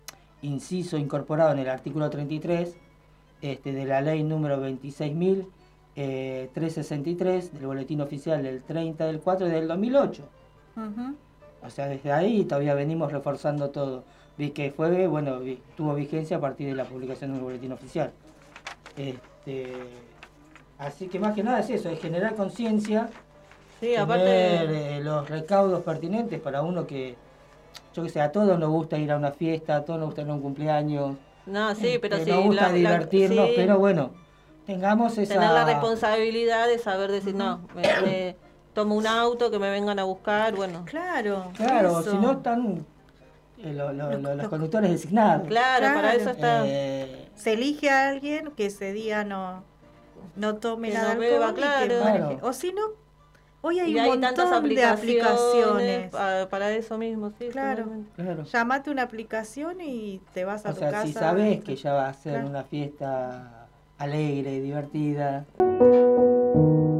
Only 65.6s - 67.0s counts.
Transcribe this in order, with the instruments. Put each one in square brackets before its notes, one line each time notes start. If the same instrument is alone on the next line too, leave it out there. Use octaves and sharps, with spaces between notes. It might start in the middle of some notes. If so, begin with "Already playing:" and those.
Already playing: [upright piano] F#4
B3
B3
D#3